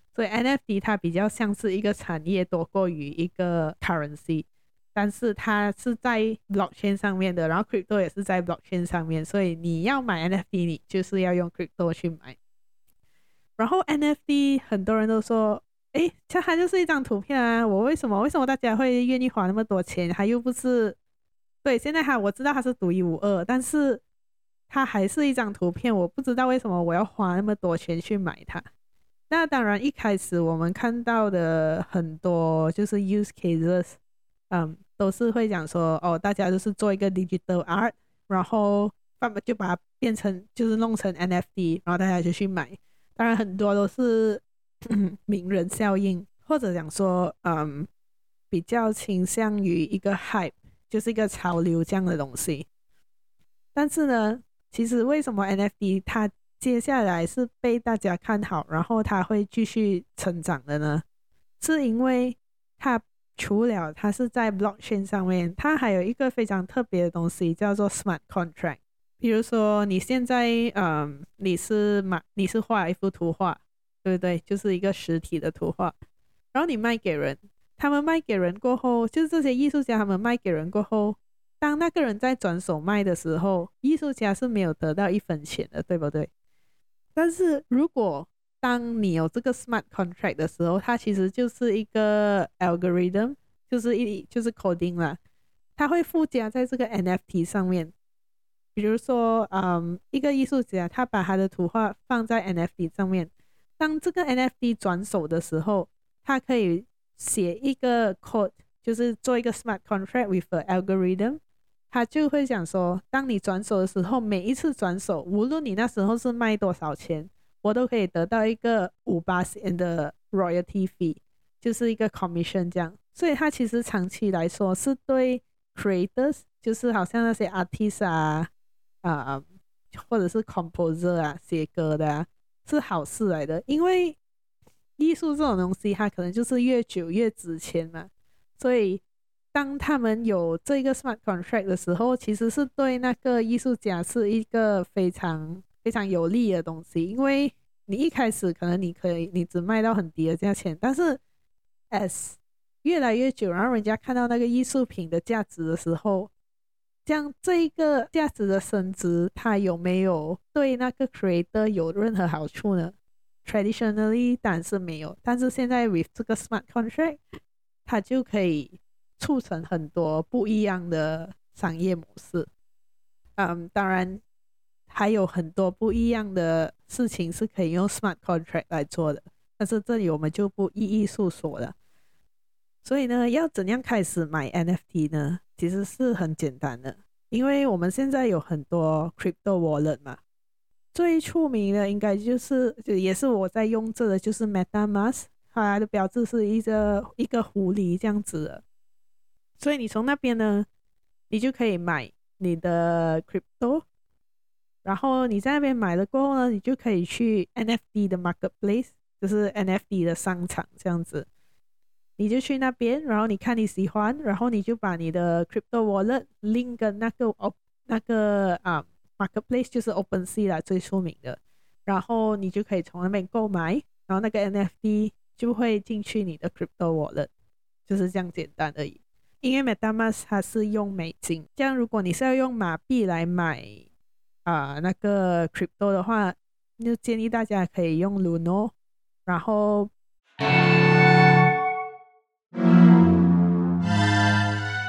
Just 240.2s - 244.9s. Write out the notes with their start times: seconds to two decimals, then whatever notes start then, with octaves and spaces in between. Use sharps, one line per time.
240.40 C#3 F3 A3 F#5 A5 C#6
242.51 F3 F#3 A#3 E4
242.97 F2
243.78 G#2 F5 A5 B5 G6 A6
244.51 F#5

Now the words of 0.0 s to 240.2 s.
所以 NFT 它比较像是一个产业多过于一个 currency，但是它是在 blockchain 上面的，然后 crypto 也是在 blockchain 上面，所以你要买 NFT，你就是要用 crypto 去买。然后 NFT 很多人都说。诶，这它就是一张图片啊！我为什么为什么大家会愿意花那么多钱？它又不是对，现在它我知道它是独一无二，但是它还是一张图片。我不知道为什么我要花那么多钱去买它。那当然，一开始我们看到的很多就是 use cases，嗯，都是会讲说哦，大家就是做一个 digital art，然后慢慢就把它变成就是弄成 NFT，然后大家就去买。当然，很多都是。名人效应，或者讲说，嗯，比较倾向于一个 hype，就是一个潮流这样的东西。但是呢，其实为什么 NFT 它接下来是被大家看好，然后它会继续成长的呢？是因为它 除了它是在 blockchain 上面，它还有一个非常特别的东西叫做 smart contract。比如说你现在，嗯，你是马，你是画一幅图画。对不对？就是一个实体的图画，然后你卖给人，他们卖给人过后，就是这些艺术家他们卖给人过后，当那个人在转手卖的时候，艺术家是没有得到一分钱的，对不对？但是如果 当你有这个 smart contract 的时候，它其实就是一个 algorithm，就是一就是 coding 啦，它会附加在这个 NFT 上面。比如说，嗯，一个艺术家他把他的图画放在 NFT 上面。当这个 NFT 转手的时候，它可以 写一个 code，就是做一个 smart contract with an algorithm，他就会想说，当你转手的时候，每一次转手，无论你那时候是卖多少钱，我都可以得到一个五巴仙的 royalty fee，就是一个 commission 这样。所以它其实长期来说是对 creators，就是好像那些 artist 啊 啊，或者是 composer 啊，写歌的啊，是好事来的，因为。艺术这种东西，它可能就是越久越值钱嘛。所以，当他们有这个 smart contract 的时候，其实是对那个艺术家是一个非常非常有利的东西。因为你一开始可能你可以你只卖到很低的价钱，但是 s 越来越久，然后人家看到那个艺术品的价值的时候，像这一个价值的升值，它有没有对那个 creator 有任何好处呢？Traditionally，当然是没有，但是现在 with 这个 smart contract，它就可以促成很多不一样的商业模式。嗯，当然 还有很多不一样的事情是可以用 smart contract 来做的，但是这里我们就不一一诉说了。所以呢，要怎样开始买 NFT 呢？其实是很简单的，因为我们现在有很多 crypto wallet 嘛。最出名的应该就是，就也是我在用这的，就是 MetaMask，它的标志是一个一个狐狸这样子的。所以你从那边呢，你就可以买你的 crypto，然后你在那边买了过后呢，你就可以去 NFT 的 marketplace，就是 NFT 的商场这样子，你就去那边，然后你看你喜欢，然后你就把你的 crypto wallet link 跟那个哦 那个啊。Marketplace 就是 OpenSea 啦，最出名的，然后你就可以从那边购买，然后那个 NFT 就会进去你的 Crypto Wallet，就是这样简单而已。因为 MetaMask 它是用美金，这样如果你是要用马币来买 啊、那个 Crypto 的话，就建议大家可以用 Luno，然后